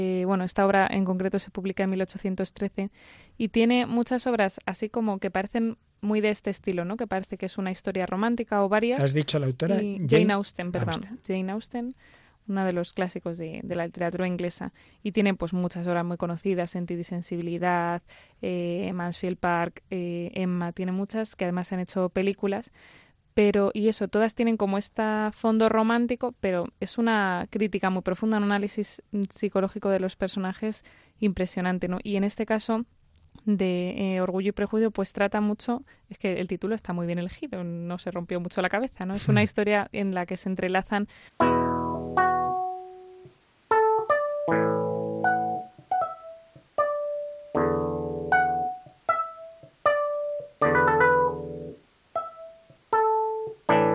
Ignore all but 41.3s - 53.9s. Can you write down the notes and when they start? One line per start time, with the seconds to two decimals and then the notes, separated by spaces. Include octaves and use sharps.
41.40 E2 B2 E4
42.17 F#4
43.71 A4
44.10 D5
44.48 A2 E3
45.24 F#5
45.91 F#5
46.01 E5
46.78 D5
47.55 E2 D3
48.32 F#5
49.09 E5
49.86 D5
50.61 E2 D3 D5
50.75 B4
50.88 A4
51.00 B4
52.16 E5
52.93 A4
53.69 A2 E3 D4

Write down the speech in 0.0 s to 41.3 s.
bueno, esta obra en concreto se publica en 1813 y tiene muchas obras así como que parecen muy de este estilo, ¿no? Que parece que es una historia romántica o varias. ¿Has dicho la autora? Jane, Austen, perdón. Jane Austen, una de los clásicos de, la literatura inglesa. Y tiene pues muchas obras muy conocidas, Sentido y Sensibilidad, eh, Mansfield Park, eh, Emma, tiene muchas que además se han hecho películas. Pero y eso todas tienen como este fondo romántico pero es una crítica muy profunda un análisis psicológico de los personajes impresionante no y en este caso de eh, Orgullo y Prejuicio, pues trata mucho, es que el título está muy bien elegido, no se rompió mucho la cabeza, ¿no? Es una historia en la que se entrelazan